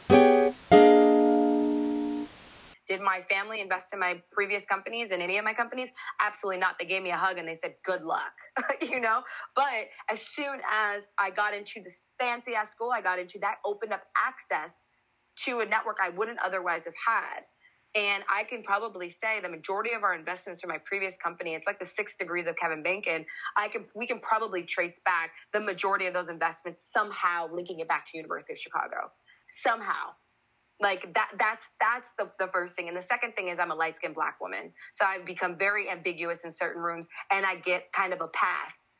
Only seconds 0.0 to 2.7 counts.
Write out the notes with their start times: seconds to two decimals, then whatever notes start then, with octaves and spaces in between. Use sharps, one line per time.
0.10 B3 G4 G#4 C#5 G5
0.72 A#3 D4 G#4 D#5 F5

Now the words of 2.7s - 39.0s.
Did my family invest in my previous companies and any of my companies? Absolutely not. They gave me a hug and they said, good luck, you know? But as soon as I got into this fancy ass school, I got into that opened up access to a network I wouldn't otherwise have had. And I can probably say the majority of our investments from my previous company, it's like the six degrees of Kevin Bacon. I can we can probably trace back the majority of those investments somehow linking it back to University of Chicago. Somehow. Like that that's that's the, the first thing. And the second thing is I'm a light skinned black woman. So I've become very ambiguous in certain rooms and I get kind of a pass